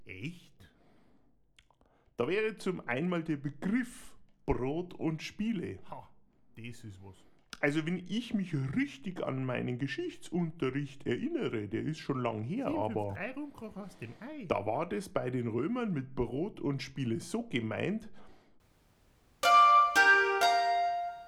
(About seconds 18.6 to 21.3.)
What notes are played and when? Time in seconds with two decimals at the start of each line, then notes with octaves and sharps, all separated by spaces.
19.43 D5 F5
19.96 G4 A#4
20.41 F5 A#5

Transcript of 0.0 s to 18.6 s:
Echt? Da wäre zum einen der Begriff Brot und Spiele. Ha, das ist was. Also wenn ich mich richtig an meinen Geschichtsunterricht erinnere, der ist schon lang her, aber da war das bei den Römern mit Brot und Spiele so gemeint,